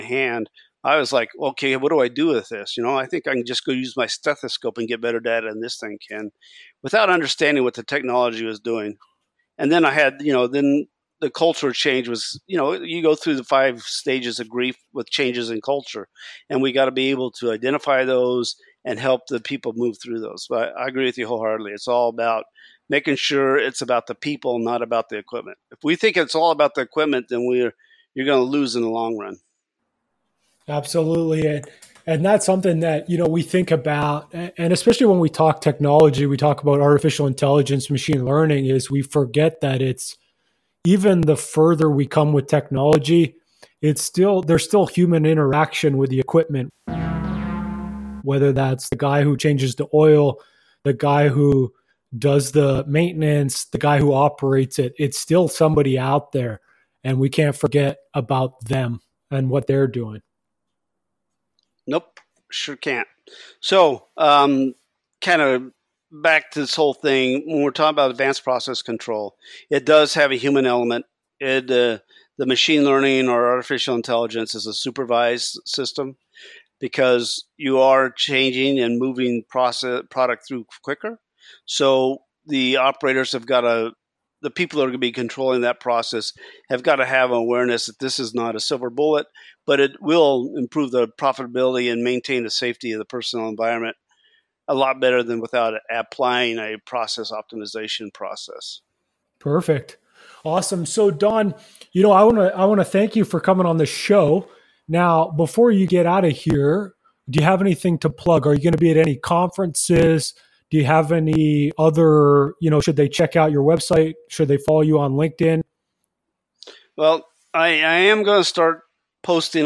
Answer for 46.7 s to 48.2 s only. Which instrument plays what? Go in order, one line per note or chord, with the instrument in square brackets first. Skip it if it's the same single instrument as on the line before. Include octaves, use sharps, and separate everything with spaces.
[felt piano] C#2 [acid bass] E3
[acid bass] F#3
F3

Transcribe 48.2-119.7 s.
whether that's the guy who changes the oil the guy who does the maintenance the guy who operates it it's still somebody out there and we can't forget about them and what they're doing. Nope sure can't. So um, kind of back to this whole thing when we're talking about advanced process control it does have a human element. It uh, the machine learning or artificial intelligence is a supervised system because you are changing and moving process product through quicker. So the operators have got to the people that are going to be controlling that process have got to have awareness that this is not a silver bullet, but it will improve the profitability and maintain the safety of the personal environment a lot better than without applying a process optimization process. Perfect. Awesome. So Don, you know, I want to I want to thank you for coming on the show. Now, before you get out of here, do you have anything to plug? Are you going to be at any conferences? Do you have any other, you know, should they check out your website? Should they follow you on LinkedIn? Well, I, I am going to start posting